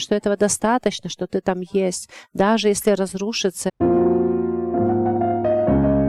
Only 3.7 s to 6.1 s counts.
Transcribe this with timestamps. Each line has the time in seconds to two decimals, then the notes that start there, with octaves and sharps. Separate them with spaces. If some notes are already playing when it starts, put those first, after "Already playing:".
3.80 F2 F3 A#3 F4
3.96 F#4
4.73 G#2 F3 A#3 F5
4.89 F#5
5.06 F#5
5.21 F5
5.44 D#5
5.67 C#2 C#3 G#3 C#5
5.84 D#5